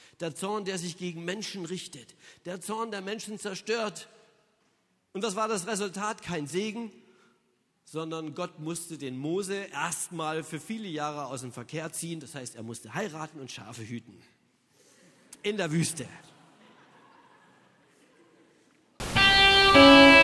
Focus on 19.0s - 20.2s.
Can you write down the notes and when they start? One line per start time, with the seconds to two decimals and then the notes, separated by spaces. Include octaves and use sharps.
19.17 G4
19.74 C#4 E4